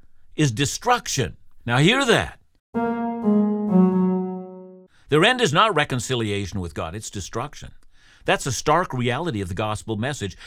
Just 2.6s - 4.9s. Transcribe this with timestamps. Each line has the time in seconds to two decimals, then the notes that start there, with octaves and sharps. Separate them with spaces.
2.75 A#3
3.22 G#3
3.69 F#3